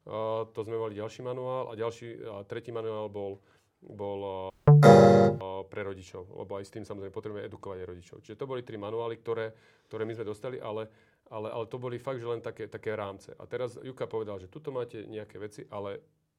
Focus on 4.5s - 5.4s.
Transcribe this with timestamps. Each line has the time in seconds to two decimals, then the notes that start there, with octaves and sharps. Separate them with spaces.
4.68 D3
4.83 G2 A#2 C#3